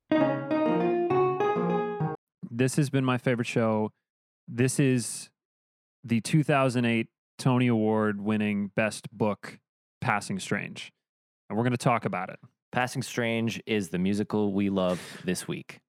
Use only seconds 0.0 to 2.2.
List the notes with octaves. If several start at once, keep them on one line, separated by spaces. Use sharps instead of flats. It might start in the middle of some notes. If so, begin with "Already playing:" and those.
D#4
C#3 C#4
D#4
F3 A#3
F4
C#3 F#4
G#4
F3 A#3
G#4
D#3